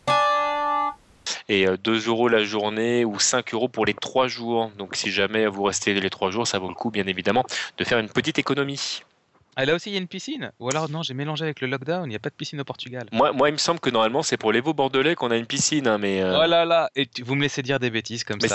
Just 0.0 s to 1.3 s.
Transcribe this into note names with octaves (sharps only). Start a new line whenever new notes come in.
D4 G#5